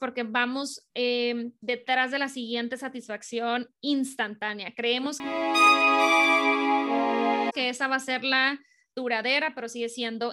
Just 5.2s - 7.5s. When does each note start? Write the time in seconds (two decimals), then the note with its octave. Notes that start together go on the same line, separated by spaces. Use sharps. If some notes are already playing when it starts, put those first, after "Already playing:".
Already playing: C#4 E4 G#4
5.55 D#6
6.00 D6
6.88 A#3 C#4 F4 G#4